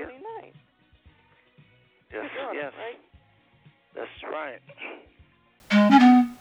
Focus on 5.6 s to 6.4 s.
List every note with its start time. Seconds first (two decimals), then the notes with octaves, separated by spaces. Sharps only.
5.71 G#3
5.91 C#4
5.99 B3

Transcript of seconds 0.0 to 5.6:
29th. Yes, daughter, yes. Right? That's right.